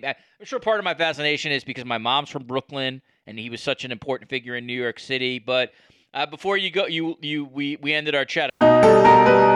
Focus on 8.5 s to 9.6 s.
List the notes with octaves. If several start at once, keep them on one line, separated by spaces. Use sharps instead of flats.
B2 D#4
G3 A4
B2 A#4
G3 B4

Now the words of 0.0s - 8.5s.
I'm sure part of my fascination is because my mom's from Brooklyn and he was such an important figure in New York City. But uh, before you go, you you we we ended our chat.